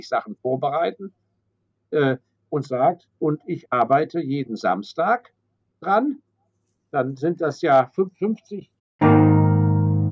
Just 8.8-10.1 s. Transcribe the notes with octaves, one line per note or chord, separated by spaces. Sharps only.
G#2 D#3 A#3 D#4